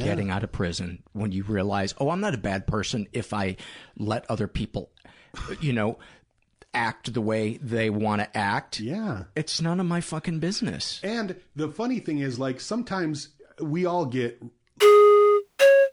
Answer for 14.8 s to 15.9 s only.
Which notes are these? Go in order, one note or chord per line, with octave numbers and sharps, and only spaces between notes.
G#4
C#5